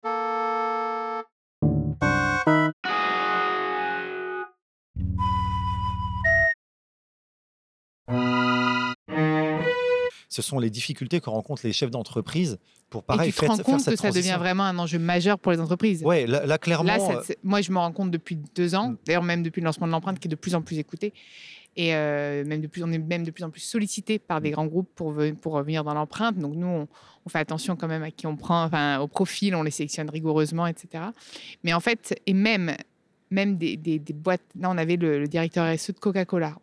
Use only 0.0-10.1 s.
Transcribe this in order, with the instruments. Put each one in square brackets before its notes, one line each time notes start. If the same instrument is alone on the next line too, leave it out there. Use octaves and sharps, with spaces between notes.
[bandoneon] A#3 A4
[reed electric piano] D#2 A2 D3
[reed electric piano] C2 F#2 D4 [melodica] C5 F#5 C#6
[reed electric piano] D#3 D#4 F#6 [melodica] E5 B5
[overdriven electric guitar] F#4 G#4
[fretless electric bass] D1 F#2
[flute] B5
[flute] E5 [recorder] A#6
[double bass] B2 [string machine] B5 D#6 F6
[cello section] D#3
B4